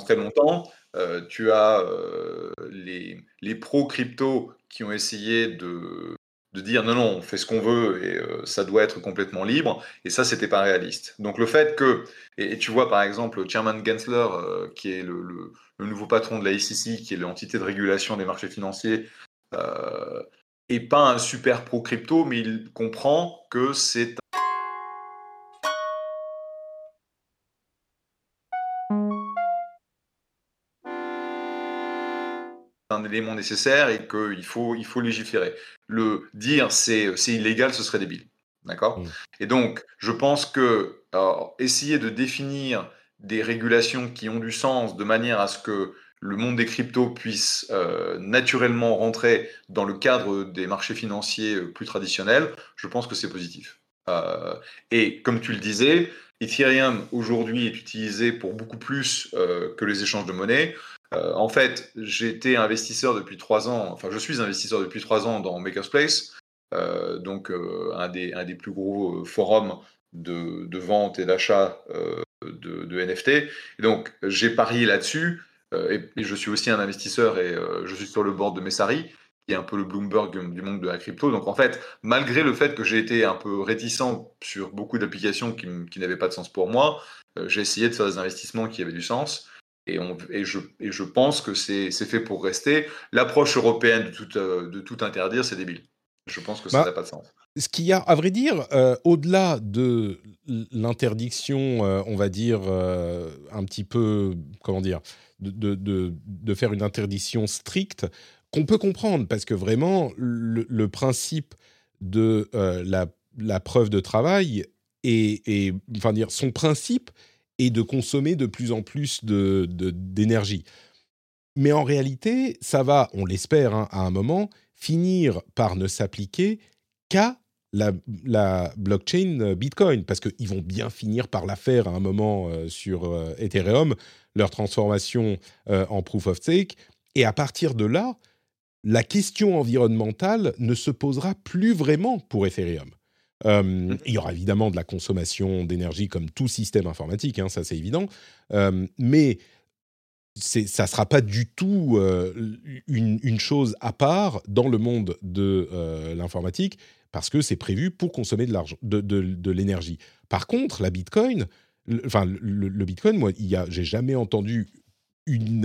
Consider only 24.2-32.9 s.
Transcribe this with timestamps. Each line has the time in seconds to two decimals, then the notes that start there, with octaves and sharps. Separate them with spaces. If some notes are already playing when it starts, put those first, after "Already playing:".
24.33 F#4 G#4 C6
25.63 D#5 C#6 F#6
28.52 F#5
28.90 G#3
29.11 C#6
29.36 F5
30.85 G3 B3 C4 D4 F4